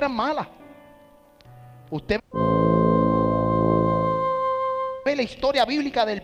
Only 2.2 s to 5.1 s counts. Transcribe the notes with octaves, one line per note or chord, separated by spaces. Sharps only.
A1 C5